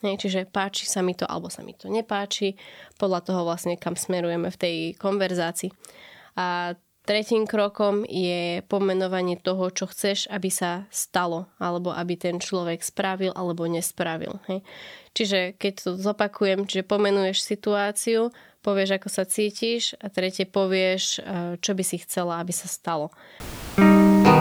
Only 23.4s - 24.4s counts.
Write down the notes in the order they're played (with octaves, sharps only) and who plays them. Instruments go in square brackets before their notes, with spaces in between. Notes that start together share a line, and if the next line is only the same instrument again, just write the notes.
[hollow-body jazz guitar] G3 D#4
[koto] B2 D#3 B3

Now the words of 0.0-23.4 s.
Hej, čiže páči sa mi to alebo sa mi to nepáči, podľa toho vlastne kam smerujeme v tej konverzácii. A Tretím krokom je pomenovanie toho, čo chceš, aby sa stalo, alebo aby ten človek spravil alebo nespravil. Hej. Čiže keď to zopakujem, čiže pomenuješ situáciu, povieš, ako sa cítiš a tretie povieš, eh, čo by si chcela, aby sa stalo